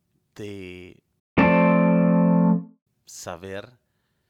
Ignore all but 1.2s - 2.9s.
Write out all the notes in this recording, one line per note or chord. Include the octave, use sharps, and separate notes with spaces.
F3 A3 C4 D5 A5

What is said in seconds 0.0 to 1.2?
de